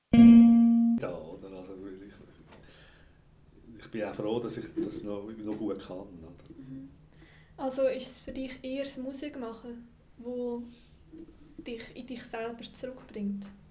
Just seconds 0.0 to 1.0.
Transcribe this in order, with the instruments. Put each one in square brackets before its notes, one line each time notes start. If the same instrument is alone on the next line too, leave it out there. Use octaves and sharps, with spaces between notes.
[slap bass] A#3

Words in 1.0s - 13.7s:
da, oder? Also ich, ich bin auch froh, dass ich das noch, noch gut kann. Oder? Mhm. Also ist es für dich eher das Musik machen, wo dich in dich selber zurückbringt?